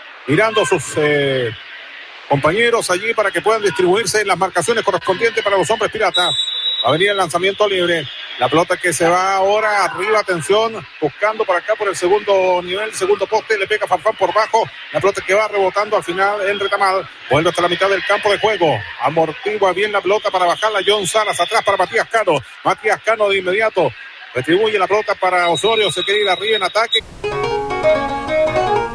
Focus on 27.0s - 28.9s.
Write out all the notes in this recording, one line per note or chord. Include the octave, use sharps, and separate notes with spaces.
G#4
C#3 F#4
A#4
C#3
A#3 F#4
D#4
A#3
C#4
A#3 C#4
F#3 D#4
A#2 D#4
F#4
A#3 G#4
A#4